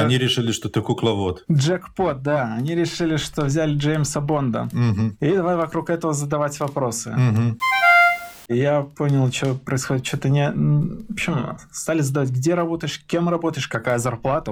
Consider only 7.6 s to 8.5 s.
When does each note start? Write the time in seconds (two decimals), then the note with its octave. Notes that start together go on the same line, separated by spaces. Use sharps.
7.62 C6
7.72 G5
7.82 F5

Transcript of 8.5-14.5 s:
И я понял, что происходит. Что-то не... В общем, стали задавать, где работаешь, кем работаешь, какая зарплата.